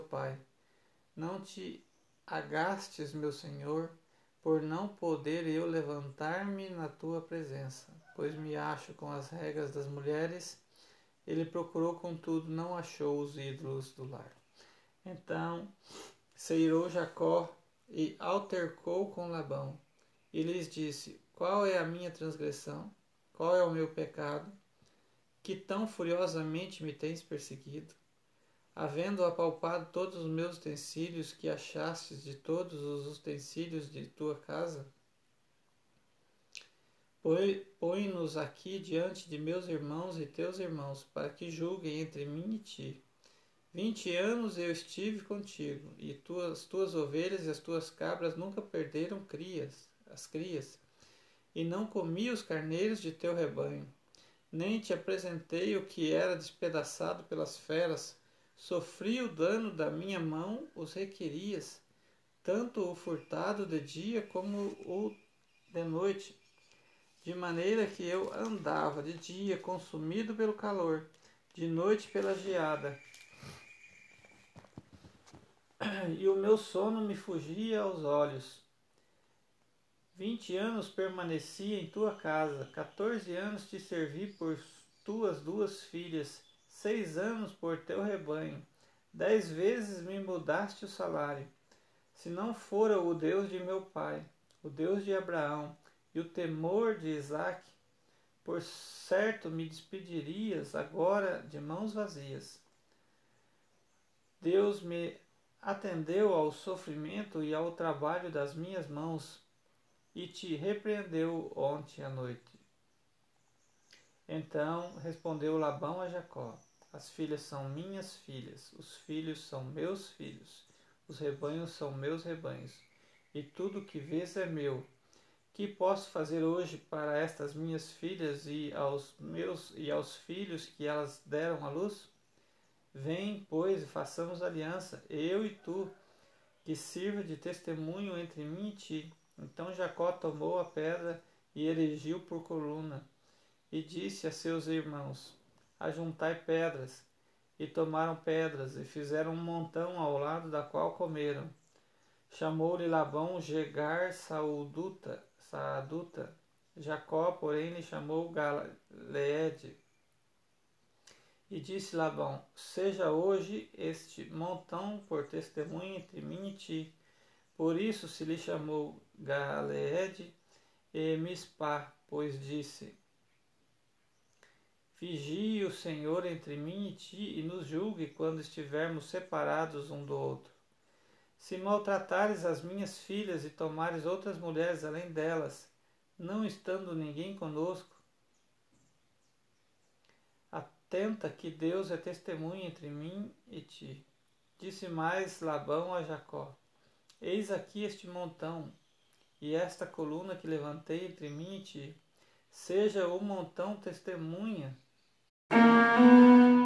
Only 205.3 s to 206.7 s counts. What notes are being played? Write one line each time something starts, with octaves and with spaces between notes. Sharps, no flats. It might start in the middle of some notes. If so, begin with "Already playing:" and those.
A#3
B3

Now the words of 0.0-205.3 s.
pai: Não te agastes, meu senhor, por não poder eu levantar-me na tua presença, pois me acho com as regras das mulheres ele procurou, contudo, não achou os ídolos do lar. Então seirou Jacó e altercou com Labão. E lhes disse: Qual é a minha transgressão? Qual é o meu pecado? Que tão furiosamente me tens perseguido? Havendo apalpado todos os meus utensílios que achastes de todos os utensílios de tua casa? Põe-nos aqui diante de meus irmãos e teus irmãos, para que julguem entre mim e ti. Vinte anos eu estive contigo, e tuas, tuas ovelhas e as tuas cabras nunca perderam crias, as crias, e não comi os carneiros de teu rebanho, nem te apresentei o que era despedaçado pelas feras, sofri o dano da minha mão, os requerias, tanto o furtado de dia como o de noite de maneira que eu andava de dia consumido pelo calor, de noite pela geada, e o meu sono me fugia aos olhos. Vinte anos permaneci em tua casa, quatorze anos te servi por tuas duas filhas, seis anos por teu rebanho, dez vezes me mudaste o salário. Se não fora o Deus de meu pai, o Deus de Abraão, e o temor de Isaac, por certo me despedirias agora de mãos vazias. Deus me atendeu ao sofrimento e ao trabalho das minhas mãos e te repreendeu ontem à noite. Então respondeu Labão a Jacó: As filhas são minhas filhas, os filhos são meus filhos, os rebanhos são meus rebanhos, e tudo que vês é meu que posso fazer hoje para estas minhas filhas e aos meus e aos filhos que elas deram à luz? Vem, pois, e façamos aliança, eu e tu, que sirva de testemunho entre mim e ti. Então Jacó tomou a pedra e erigiu por coluna, e disse a seus irmãos: Ajuntai pedras. E tomaram pedras e fizeram um montão ao lado da qual comeram. Chamou-lhe Labão Jegar Sauduta, Saaduta. Jacó, porém, lhe chamou Galeed. E disse Labão: Seja hoje este montão por testemunha entre mim e ti. Por isso se lhe chamou Galeed e Mispá, pois disse: Vigie o Senhor entre mim e ti, e nos julgue quando estivermos separados um do outro. Se maltratares as minhas filhas e tomares outras mulheres além delas, não estando ninguém conosco, atenta que Deus é testemunha entre mim e ti. Disse mais Labão a Jacó: Eis aqui este montão e esta coluna que levantei entre mim e ti. Seja o montão testemunha